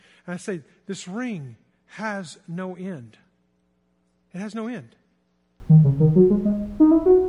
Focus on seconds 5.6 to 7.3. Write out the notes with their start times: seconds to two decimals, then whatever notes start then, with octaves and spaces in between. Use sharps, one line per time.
5.69 D#3
5.84 C#3
6.00 D#3
6.16 F#3
6.30 G#3
6.45 G#3
6.80 D#4
6.91 E4
7.06 F#4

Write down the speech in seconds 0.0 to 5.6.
and I say, This ring has no end. It has no end.